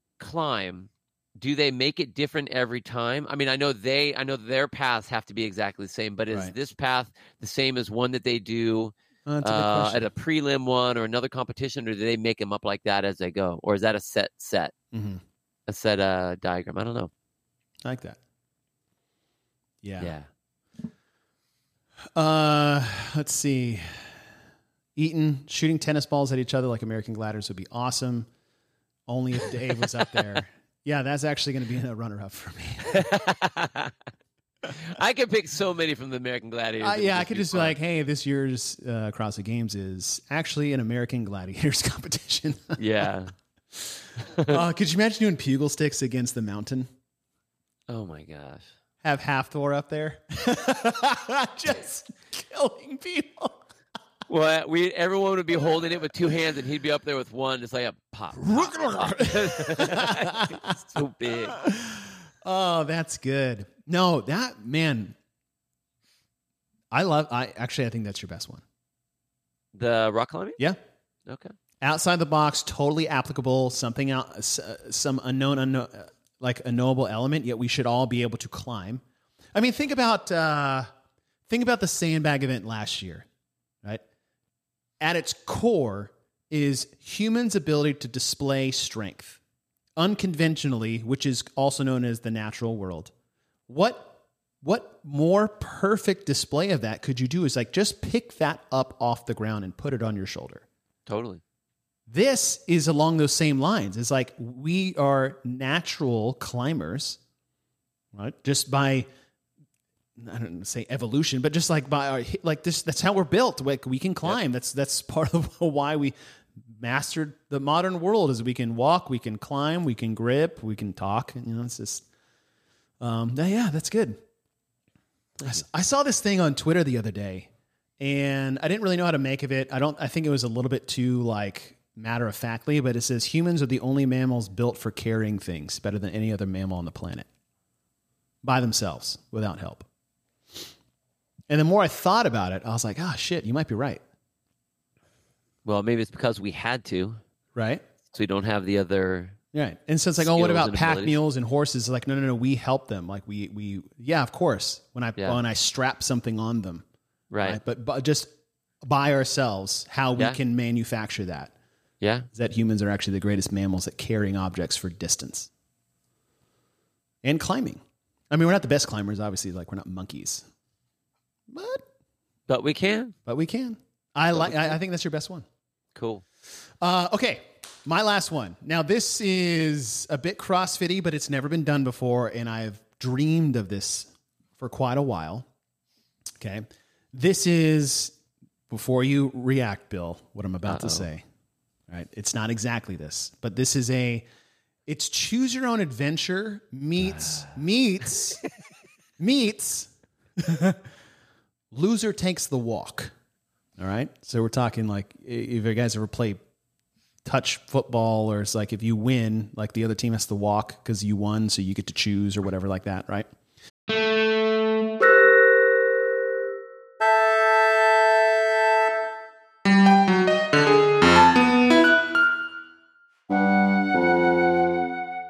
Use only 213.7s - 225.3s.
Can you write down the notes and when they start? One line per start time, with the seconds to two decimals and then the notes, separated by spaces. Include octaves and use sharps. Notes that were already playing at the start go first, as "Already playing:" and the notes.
213.89 A3
215.00 G4 A#4 C5 E6 F#6 A#6
217.01 A4 E5 A5 G6
219.65 G3
219.86 G5
220.08 F#3
220.27 D#5
220.53 D3
220.67 G#4
221.02 F2
221.16 A5
221.36 B3
221.70 E4
221.84 F#6
222.15 F6
223.30 G2 F#5
223.95 F2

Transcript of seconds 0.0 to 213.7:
climb? Do they make it different every time? I mean, I know they, I know their paths have to be exactly the same, but is Right. this path the same as one that they do Uh, uh, at a prelim one or another competition, or do they make them up like that as they go, or is that a set set Mhm. a set uh, diagram? I don't know. I like that. Yeah. Yeah, Uh, let's see. Eaton shooting tennis balls at each other like American Gladiators would be awesome. Only if Dave was up there. Yeah, that's actually going to be a runner up for me. I could pick so many from the American Gladiators. Uh, yeah, I could just be like, hey, this year's uh, CrossFit Games is actually an American Gladiators competition. yeah. uh, could you imagine doing pugil sticks against the mountain? Oh my gosh. Have Hafthor up there, just killing people. Well, we everyone would be holding it with two hands, and he'd be up there with one, just like a pop. pop, pop. so big. Oh, that's good. No, that man. I love. I actually, I think that's your best one. The rock climbing. Yeah, Okay. outside the box, totally applicable. Something out, uh, some unknown, unknown, uh, like a knowable element. Yet we should all be able to climb. I mean, think about uh, think about the sandbag event last year? At its core is humans' ability to display strength unconventionally, which is also known as the natural world. What what more perfect display of that could you do? Is like just pick that up off the ground and put it on your shoulder. Totally. This is along those same lines. It's like we are natural climbers, right? Just by I don't know, say evolution, but just like by our like this, that's how we're built. Like we can climb. That's that's part of why we mastered the modern world. Is we can walk, we can climb, we can grip, we can talk. You know, it's just um, yeah, yeah, that's good. I saw this thing on Twitter the other day, and I didn't really know how to make of it. I don't. I think it was a little bit too like matter of factly, but it says humans are the only mammals built for carrying things better than any other mammal on the planet by themselves without help. And the more I thought about it, I was like, "Ah, shit, you might be right." Well, maybe it's because we had to, Right? so we don't have the other. Right. And so it's like, oh, what about pack abilities. mules and horses? It's like, no, no, no, we help them. Like we, we, yeah, of course. When I, Yeah. when I strap something on them, Right. But, but just by ourselves, how we Yeah. can manufacture that Yeah. is that humans are actually the greatest mammals at carrying objects for distance and climbing. I mean, we're not the best climbers, obviously. Like we're not monkeys, but But we can. but we can. I like. I, I think that's your best one. Cool. Uh, okay, my last one. Now this is a bit CrossFitty, but it's never been done before, and I've dreamed of this for quite a while. Okay, this is before you react, Bill. What I'm about to say. All right, it's not exactly this, but this is a. It's choose your own adventure meets meets meets. loser takes the walk. All right. So we're talking like if you guys ever play touch football or it's like if you win, like the other team has to walk because you won, so you get to choose or whatever like that, right?